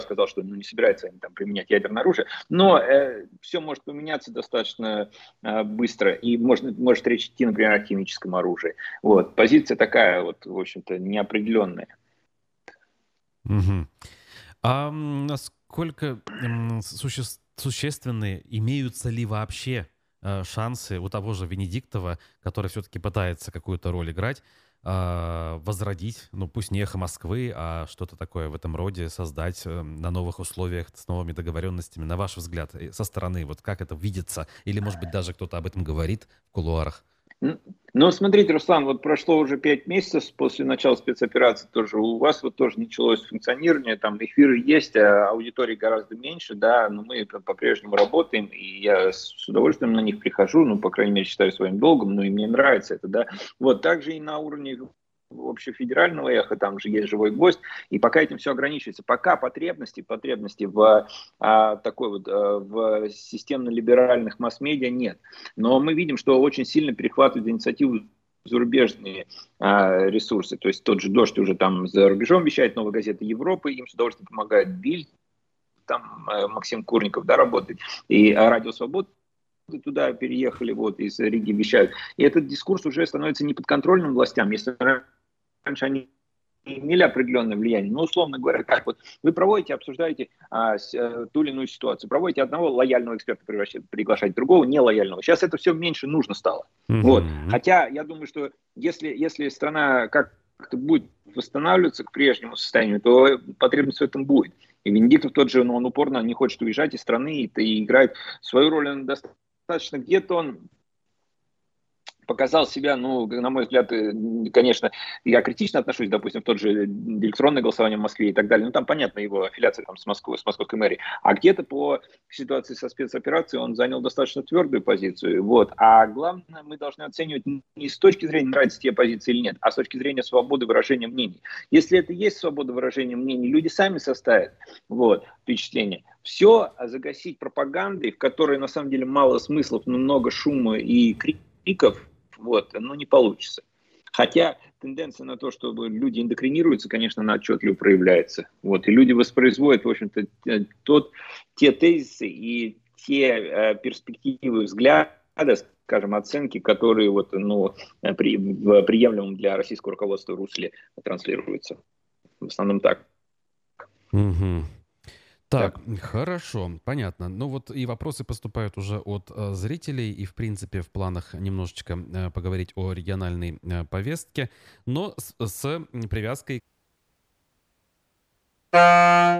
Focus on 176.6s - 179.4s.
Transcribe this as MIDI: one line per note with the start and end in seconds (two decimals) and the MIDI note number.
178.74 179.35 53